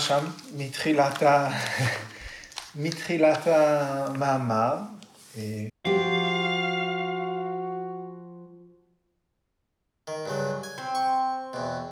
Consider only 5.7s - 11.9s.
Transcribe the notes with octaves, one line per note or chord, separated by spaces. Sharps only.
F3 F#4 G4 F5
D#3
G2 C#3 F#3
G#5
C4
C#6
E2 B2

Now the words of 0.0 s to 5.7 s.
שם מתחילת, ה... מתחילת המאמר?